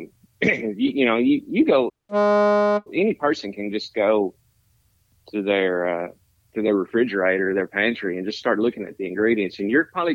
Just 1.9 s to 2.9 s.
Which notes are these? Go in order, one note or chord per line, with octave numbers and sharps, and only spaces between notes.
G#3